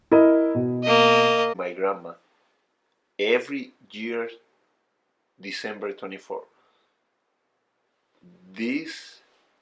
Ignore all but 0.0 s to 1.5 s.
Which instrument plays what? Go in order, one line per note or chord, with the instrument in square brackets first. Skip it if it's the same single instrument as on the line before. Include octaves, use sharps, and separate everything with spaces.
[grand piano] E4 A#4 D#5
B2
[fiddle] A#3 D#5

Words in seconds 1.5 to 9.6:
my grandma every year december 24 this